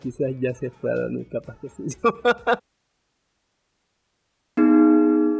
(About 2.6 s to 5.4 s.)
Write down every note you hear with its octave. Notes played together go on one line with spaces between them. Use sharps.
B3 D#4 G#4